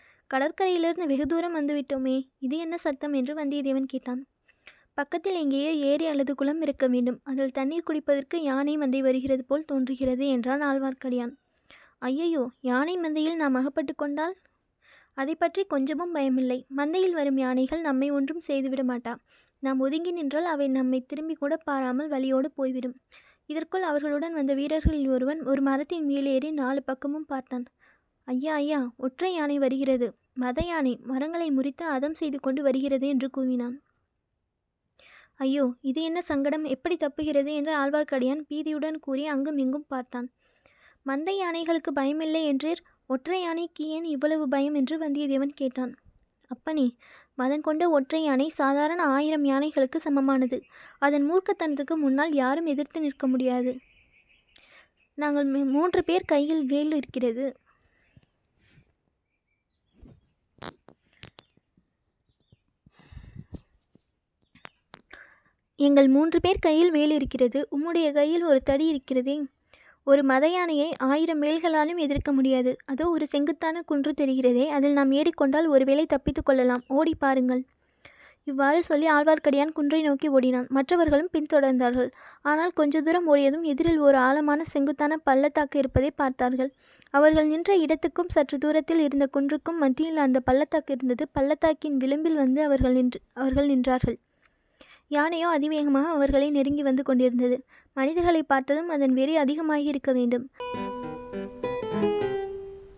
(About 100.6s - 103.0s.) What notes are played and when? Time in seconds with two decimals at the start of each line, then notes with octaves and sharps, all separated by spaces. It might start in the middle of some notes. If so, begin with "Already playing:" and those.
Already playing: B4
100.74 G3 B3
101.03 D#3
101.33 G3 B3
101.63 C3 B4
101.82 A4
101.91 E3 G#3 B3 E4
102.02 G#4
102.21 C3 G4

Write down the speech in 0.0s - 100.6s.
கடற்கரையிலிருந்து வெகு தூரம் வந்துவிட்டோமே இது என்ன சத்தம் என்று வந்தியத்தேவன் கேட்டான். பக்கத்தில் எங்கேயோ ஏரி அல்லது குளம் இருக்க வேண்டும். அதில் தண்ணீர் குடிப்பதற்கு யானை மந்தை வருகிறது போல் தோன்றுகிறது என்றான் ஆழ்வார்க்கடியான். ஐயையோ யானை மந்தையில் நாம் அகப்பட்டு கொண்டால்? அதை பற்றி கொஞ்சமும் பயமில்லை. மந்தையில் வரும் யானைகள் நம்மை ஒன்றும் செய்துவிட மாட்டா. நாம் ஒதுங்கி நின்றால் அவை நம்மை திரும்பி கூட பாராமல் வழியோடு போய்விடும். இதற்குள் அவர்களுடன் வந்த வீரர்களில் ஒருவன் ஒரு மரத்தின் மேலேறி நாலு பக்கமும் பார்த்தான். ஐயா ஐயா ஒற்றை யானை வருகிறது. மத யானை மரங்களை முறித்து அதம் செய்து கொண்டு வருகிறது என்று கூவினான். ஐயோ இது என்ன சங்கடம்? எப்படி தப்புகிறது? என்று ஆழ்வார்க்கடியான் பீதியுடன் கூறி அங்கும் இங்கும் பார்த்தான். மந்தை யானைகளுக்கு பயமில்லை என்றீர்? ஒற்றை யானைக்கு ஏன் இவ்வளவு பயம்? என்று வந்தியத்தேவன் கேட்டான். அப்பனே மதம் கொண்ட ஒற்றை யானை சாதாரண ஆயிரம் யானைகளுக்கு சமமானது. அதன் மூர்க்கத்தனத்துக்கு முன்னால் யாரும் எதிர்த்து நிற்க முடியாது. நாங்கள் மூன்று பேர் கையில் வேல் இருக்கிறது. எங்கள் மூன்று பேர் கையில் வேல் இருக்கிறது உம்முடைய கையில் ஒரு தடி இருக்கிறதே. ஒரு மத யானையை ஆயிரம் வேல்களாலும் எதிர்க்க முடியாது. அதோ ஒரு செங்குத்தான குன்று தெரிகிறதே அதில் நாம் ஏறிக்கொண்டால் ஒருவேளை தப்பித்து கொள்ளலாம். ஓடி பாருங்கள். இவ்வாறு சொல்லி ஆழ்வார்க்கடியான் குன்றை நோக்கி ஓடினான். மற்றவர்களும் பின்தொடர்ந்தார்கள். ஆனால் கொஞ்ச தூரம் ஓடியதும் எதிரில் ஒரு ஆழமான செங்குத்தான பள்ளத்தாக்கு இருப்பதை பார்த்தார்கள். அவர்கள் நின்ற இடத்துக்கும் சற்று தூரத்தில் இருந்த குன்றுக்கும் மத்தியில் அந்த பள்ளத்தாக்கு இருந்தது. பள்ளத்தாக்கின் விளிம்பில் வந்து அவர்கள் நின்று அவர்கள் நின்றார்கள். யானையோ அதிவேகமாக அவர்களை நெருங்கி வந்து கொண்டிருந்தது. மனிதர்களை பார்த்ததும் அதன் வெறி அதிகமாகி இருக்க வேண்டும்.